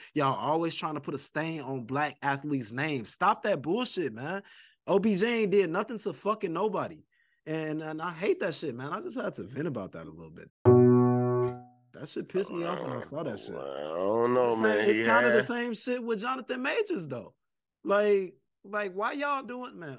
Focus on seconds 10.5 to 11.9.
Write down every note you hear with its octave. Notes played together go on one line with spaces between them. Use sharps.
B2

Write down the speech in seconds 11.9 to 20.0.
That shit pissed me off when I saw that shit. I don't know, It's man. same- It's He kind of the same shit with Jonathan Majors, though. Like, like why y'all doing, man?